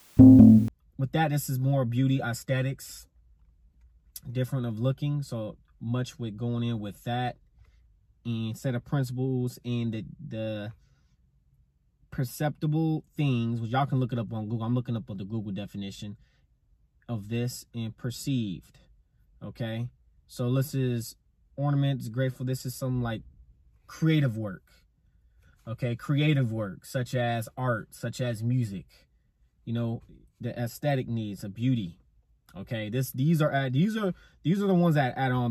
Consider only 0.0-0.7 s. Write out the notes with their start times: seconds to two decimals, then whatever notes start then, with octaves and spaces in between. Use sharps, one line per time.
0.19 A2 C4
0.39 A2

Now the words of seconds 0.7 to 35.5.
with that, this is more beauty aesthetics. Different of looking. So much with going in with that. And set of principles and the the perceptible things, which y'all can look it up on Google. I'm looking up on the Google definition of this and perceived. Okay. So this is ornaments, grateful. This is some like creative work. Okay. Creative work, such as art, such as music, you know, the aesthetic needs of beauty. Okay. This, these are, uh, these are, these are the ones that add on.